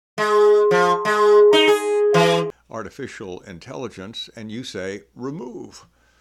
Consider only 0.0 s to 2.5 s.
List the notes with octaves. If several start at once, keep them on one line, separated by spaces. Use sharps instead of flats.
G#3
F3
G#3
D#4
G#4
E3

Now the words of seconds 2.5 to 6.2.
artificial intelligence, and you say, remove.